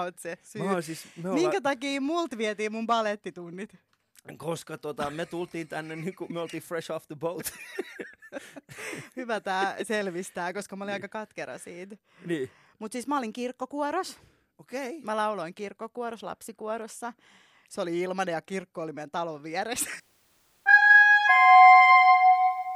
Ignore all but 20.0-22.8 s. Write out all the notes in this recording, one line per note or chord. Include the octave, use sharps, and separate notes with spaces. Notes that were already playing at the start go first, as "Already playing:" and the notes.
G#5 G#6
F#5 C6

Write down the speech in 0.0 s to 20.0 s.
oot se syy. Mä siis, me Minkä olla, takia multa vietiin mun balettitunnit? Koska tota, me tultiin tänne, niin kuin, me oltiin fresh off the boat. Hyvä tää selvistää, koska mä olin aika katkera siitä. niin. Mutta siis mä olin kirkkokuoros. Okei. Okay. Mä lauloin kirkkokuoros lapsikuorossa. Se oli ilmanen ja kirkko oli meidän talon vieressä.